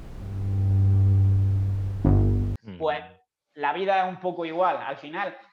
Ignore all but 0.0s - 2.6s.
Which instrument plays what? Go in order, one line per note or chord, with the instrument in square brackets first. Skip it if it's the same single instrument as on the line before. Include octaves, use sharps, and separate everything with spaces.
[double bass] G2
[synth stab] G1